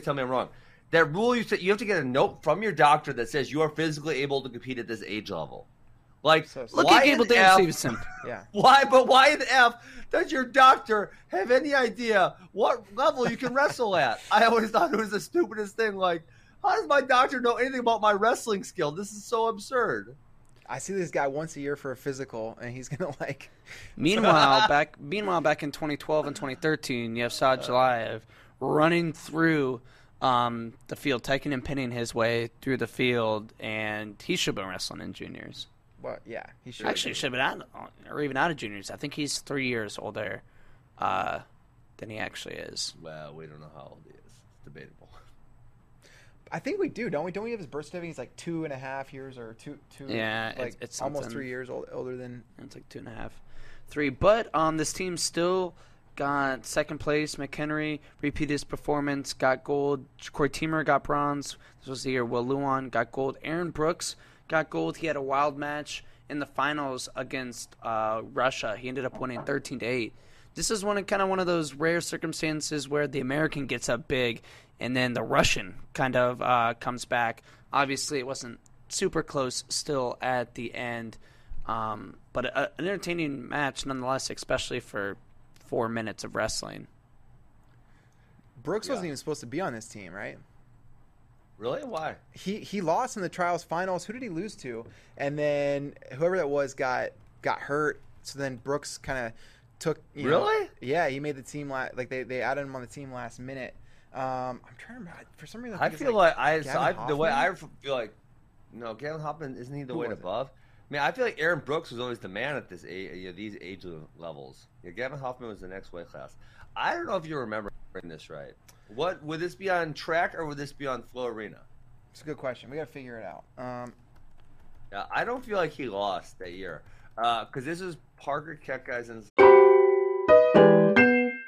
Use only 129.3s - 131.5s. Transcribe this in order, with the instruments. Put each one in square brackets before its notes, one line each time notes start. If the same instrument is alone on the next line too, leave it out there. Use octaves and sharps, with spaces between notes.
[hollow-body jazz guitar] F#4 G4 C5 [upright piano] B5 C#7
[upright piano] B4 D#5
[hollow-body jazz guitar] E3 G#3 G#4 [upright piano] G4 B4 D5
[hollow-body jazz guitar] B3 [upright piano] G6 C7 E7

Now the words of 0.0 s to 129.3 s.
tell me I'm wrong. That rule you said you have to get a note from your doctor that says you are physically able to compete at this age level. Like, So- Look why at Gable in David F- Steveson. yeah. Why? But why in the F does your doctor have any idea what level you can wrestle at? I always thought it was the stupidest thing. Like, how does my doctor know anything about my wrestling skill? This is so absurd. I see this guy once a year for a physical, and he's gonna like. Meanwhile, back meanwhile back in 2012 and 2013, you have Saad uh, Jalayev running through um, the field, taking and pinning his way through the field, and he should have been wrestling in juniors. Well, yeah, he should. Actually, should have been out, or even out of juniors. I think he's three years older uh, than he actually is. Well, we don't know how old he is. It's debatable. I think we do, don't we? Don't we have his birth certificate? He's like two and a half years or two, two. Yeah, like it's- it's almost three years old, older than. It's like two and a half, three. But um, this team still got second place. McHenry repeated his performance, got gold. Corey Teamer got bronze. This was the year Will Lewan got gold. Aaron Brooks got gold. He had a wild match in the finals against uh, Russia. He ended up winning thirteen to eight. This is one of kind of one of those rare circumstances where the American gets up big, and then the Russian kind of uh, comes back. Obviously, it wasn't super close still at the end. Um, but a, an entertaining match nonetheless, especially for four minutes of wrestling. Brooks wasn't even supposed to be on this team, right? Really? Why? He he lost in the trials finals. Who did he lose to? And then whoever that was got got hurt. So then Brooks kind of took. You know- Really? yeah, he made the team. La- like they, they added him on the team last minute. Um, I'm trying to remember. For some reason, I, I feel like, I, so I the way I feel like no Gavin Hoffman isn't he the Who weight was it? Above? I mean, I feel like Aaron Brooks was always the man at this age, you know, these age levels. Yeah, Gavin Hoffman was the next weight class. I don't know if you remember this right. What would this be on track or would this be on Flow Arena? It's a good question. We got to figure it out. Um, Yeah, I don't feel like he lost that year because this is Parker Keckeisen's